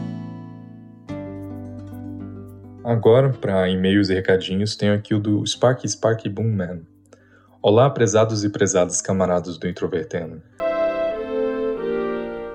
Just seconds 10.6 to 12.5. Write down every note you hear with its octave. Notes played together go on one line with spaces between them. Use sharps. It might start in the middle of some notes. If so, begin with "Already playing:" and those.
Already playing: E3 G3 D4 C5 E5
D3 A3 C4 A4 C5
F3 A#3 D4 G4 A#4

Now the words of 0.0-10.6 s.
Agora, para e-mails e recadinhos, tenho aqui o do Sparky Sparky Boom Man. Olá, prezados e prezadas camaradas do Introvertendo.